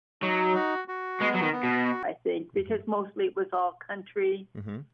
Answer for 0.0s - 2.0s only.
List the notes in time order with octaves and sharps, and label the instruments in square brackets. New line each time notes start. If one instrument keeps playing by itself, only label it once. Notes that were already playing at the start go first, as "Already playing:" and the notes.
[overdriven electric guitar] F#3 [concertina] D#4
[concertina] F#4
F#4
[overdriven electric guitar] G#3 [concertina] B3
[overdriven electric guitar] F#3
D#3
[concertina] B3
[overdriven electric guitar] B2
[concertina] F#4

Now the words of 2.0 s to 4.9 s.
I think because mostly it was all country, Mm-hmm.